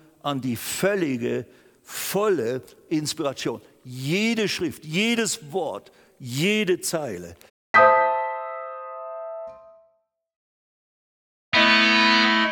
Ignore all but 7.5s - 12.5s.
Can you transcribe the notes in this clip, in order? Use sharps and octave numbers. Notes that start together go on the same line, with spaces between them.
C5 E5 A5 D#6 G6 B6
A3 B3 E4 D#5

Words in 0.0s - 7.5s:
an die völlige, volle Inspiration. Jede Schrift, jedes Wort jede Zeile